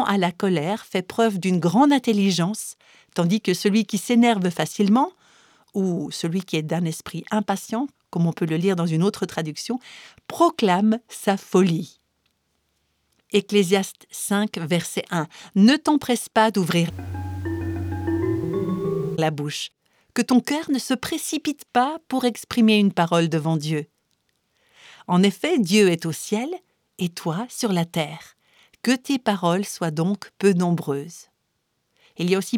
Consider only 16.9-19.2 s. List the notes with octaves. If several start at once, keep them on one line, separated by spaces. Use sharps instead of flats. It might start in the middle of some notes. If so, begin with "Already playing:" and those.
Already playing: F#2
C#4
D4
E4
F#2 C#4
C#4
D4
E4
A2 F#4
A#2
E3
G3 G4
F#3
G4
E3
E3 G#4
D3